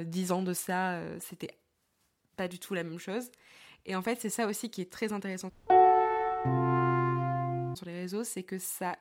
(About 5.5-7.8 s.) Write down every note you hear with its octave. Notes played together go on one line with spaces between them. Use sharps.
F#4 A4
C3 F4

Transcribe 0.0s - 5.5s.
dix ans de ça, c'était pas du tout la même chose. Et en fait, c'est ça aussi qui est très intéressant